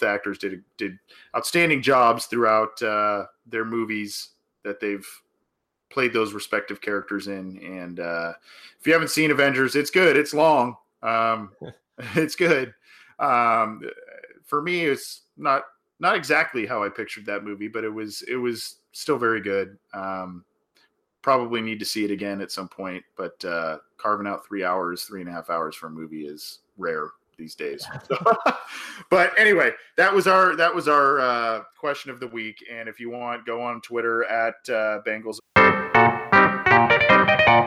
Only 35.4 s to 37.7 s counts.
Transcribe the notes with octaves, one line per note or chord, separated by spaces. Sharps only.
G3 C4 D#4 A4 C5
A#2 F#4 A4
G3 C4 D#4 G4
F#4
A#2 G4
A#4 D5
D5
G3 C4 D#4 C5 D#5
D#5 G5
D#5
A#2 D5 F#5